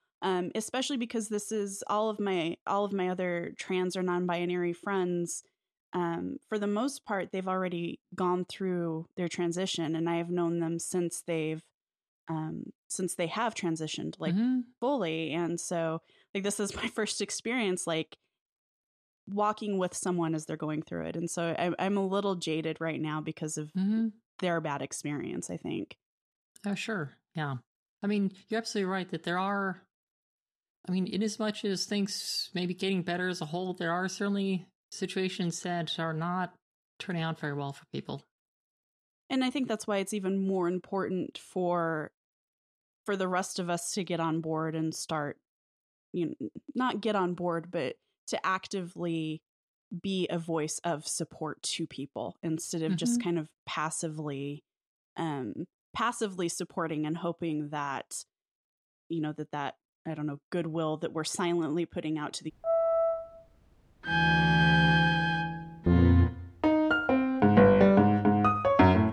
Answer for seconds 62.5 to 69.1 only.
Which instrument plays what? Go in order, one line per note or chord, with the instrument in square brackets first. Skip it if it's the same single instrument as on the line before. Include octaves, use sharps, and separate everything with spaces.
[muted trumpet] E5
[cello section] D2 E3 [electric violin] G#5 G6
[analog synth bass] F2 [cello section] A#2 B3 [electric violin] F4
[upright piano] D#4
F6
C4
G#2
G1
G3
G#2
G#2
D#6
C#5
F#2
A2